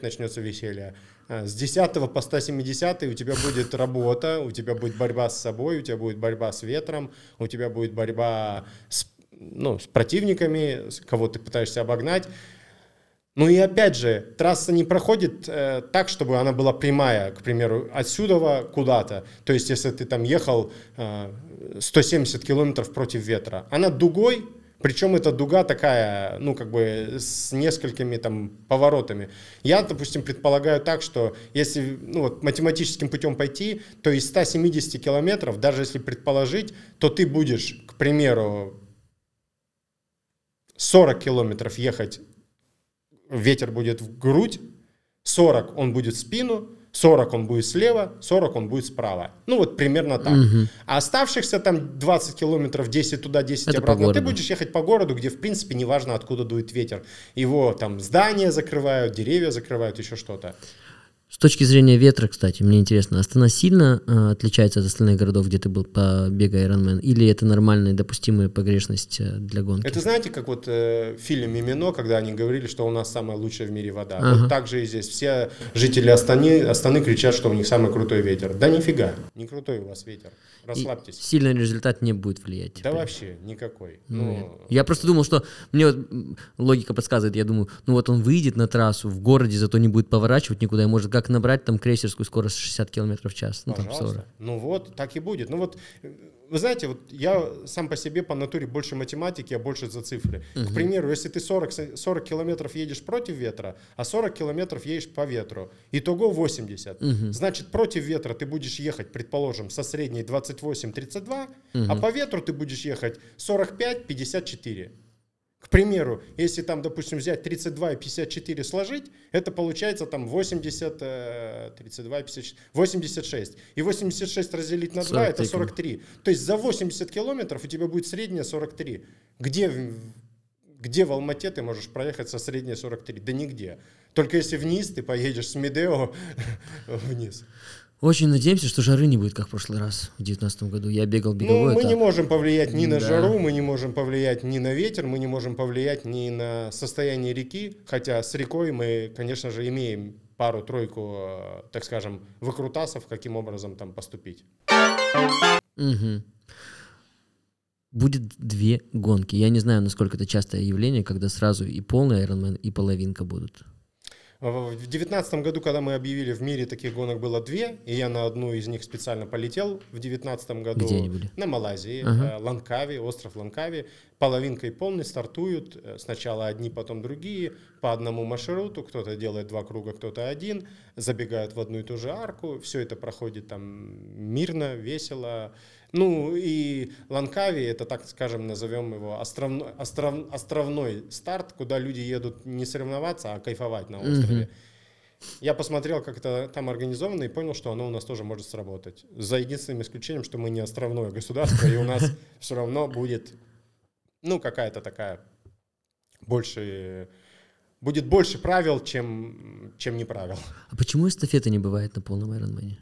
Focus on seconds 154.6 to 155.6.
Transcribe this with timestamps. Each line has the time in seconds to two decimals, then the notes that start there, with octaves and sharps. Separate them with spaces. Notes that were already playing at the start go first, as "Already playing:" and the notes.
154.68 A3 G4 A#4 C#5 D5
154.85 F#6
154.98 C5
155.14 D3 C4
155.29 C6 C#6
155.42 F3 F4 G#4 F#5 A5